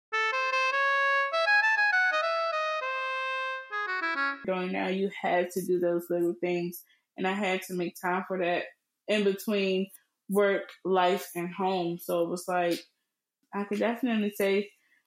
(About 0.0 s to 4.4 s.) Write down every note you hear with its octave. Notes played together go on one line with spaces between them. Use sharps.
A4
C5
C5
C#5
E5
G#5
A5
G#5
F#5
D#5
E5
D#5
C5
G#4
F#4
E4
C#4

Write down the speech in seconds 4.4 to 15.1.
doing now, you had to do those little things. And I had to make time for that in between work, life, and home. So it was like, I could definitely say